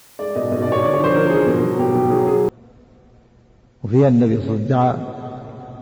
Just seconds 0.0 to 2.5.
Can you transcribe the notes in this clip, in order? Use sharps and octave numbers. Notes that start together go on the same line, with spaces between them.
G#3 D5
B2 D#5
B2 D#5
D5
B2 C#5
D3 D5
C#5
F3 C5
D3 A#4
F3 G#4
B2
F#3
B2 G4
B2
F#3 G#4
C#3 G#4